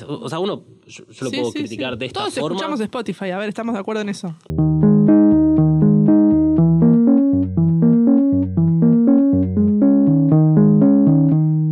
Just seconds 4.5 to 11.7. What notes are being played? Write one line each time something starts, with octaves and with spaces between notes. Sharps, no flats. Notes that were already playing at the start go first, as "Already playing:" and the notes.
Already playing: D#2
D#3
G#3
D#4
D#2
D#3
G#3
D#4
D#2
E3
A#3
C#4
F#2
E3
A#3
C#4
F#2
E3
A#3
C#4
F#2
G#3
C#4
D#3
D#3
G#3
C#4
D#3
D#3